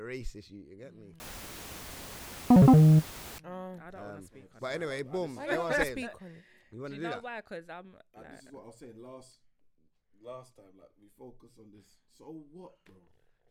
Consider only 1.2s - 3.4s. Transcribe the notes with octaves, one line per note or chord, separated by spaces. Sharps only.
B3
F#3
C#3
C4
D#3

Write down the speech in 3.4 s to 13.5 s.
Oh. I don't want Um, to speak. On But that. anyway, boom. Why You know you what I'm don't saying? speak on it? You want do to you do know that? why? Because I'm. Like, this is what I was saying last last time. Like we focus on this. So what, bro?